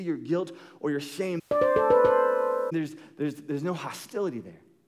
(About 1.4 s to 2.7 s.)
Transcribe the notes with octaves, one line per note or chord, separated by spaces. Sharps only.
D5
C5
A4
B4
C5